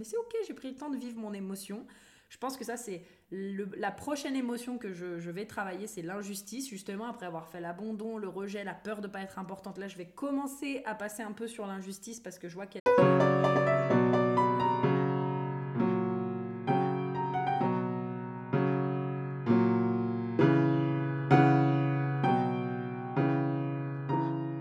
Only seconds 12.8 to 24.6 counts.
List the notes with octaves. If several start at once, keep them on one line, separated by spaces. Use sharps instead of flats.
B4
C#3 F#3 C#5
D5
D5
D5
E5
B2 F#3 D5
D5
B5
A#5
C#3 F#3
A#2 F#3
C#3 F#3 G5
A#5
F#5
G5
B2 F#3 A#5
C#3 F#3
A#2 F#3
C#3 E3
C#3 E3 F#5
B2 F#3 G5
C#3 E3
C#3 E3 A#5